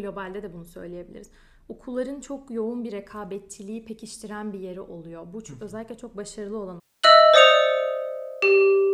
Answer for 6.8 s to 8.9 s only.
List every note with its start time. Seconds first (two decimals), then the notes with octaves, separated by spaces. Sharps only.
7.04 D#5 E5 E6 F#6 F#7
7.34 C5 D5 D#6 C#7 F7
8.42 G4